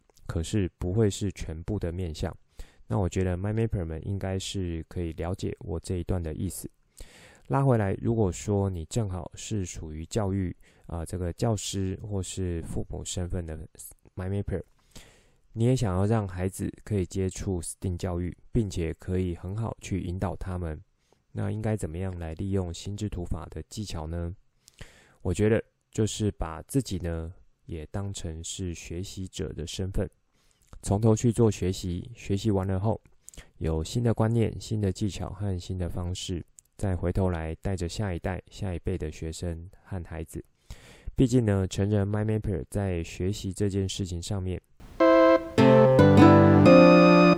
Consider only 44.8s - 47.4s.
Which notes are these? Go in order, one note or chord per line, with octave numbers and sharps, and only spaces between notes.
E4 C5
C3 A3 C4
G2 D3 B4
B3 D4 E4
F3 C4 D4 D#6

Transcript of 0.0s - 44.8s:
可是不会是全部的面向。那我觉得 MyMapper 们应该是可以了解我这一段的意思。拉回来，如果说你正好是属于教育啊、这个教师或是父母身份的 MyMapper，你也想要让孩子可以接触 STEAM 教育，并且可以很好去引导他们。那应该怎么样来利用心智图法的技巧呢？我觉得就是把自己呢也当成是学习者的身份，从头去做学习，学习完了后有新的观念、新的技巧和新的方式，再回头来带着下一代、下一辈的学生和孩子。毕竟呢，成人 MyMapper 在学习这件事情上面